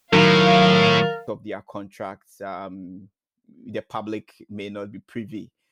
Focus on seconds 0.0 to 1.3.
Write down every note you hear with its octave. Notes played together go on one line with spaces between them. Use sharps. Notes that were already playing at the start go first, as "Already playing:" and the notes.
A2 D#3 F#3 A#4 F5